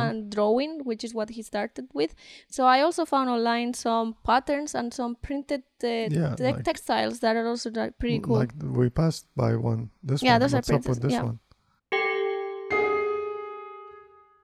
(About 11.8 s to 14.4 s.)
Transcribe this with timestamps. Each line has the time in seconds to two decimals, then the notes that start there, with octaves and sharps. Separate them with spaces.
11.92 G4 A4 G5
12.71 G#4 C7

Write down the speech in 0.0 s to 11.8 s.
and drawing which is what he started with so i also found online some patterns and some printed uh, Yeah, te- like- textiles that are also pretty cool Like we passed by one. This Yeah, one. those are What's up with printed, this yeah. one?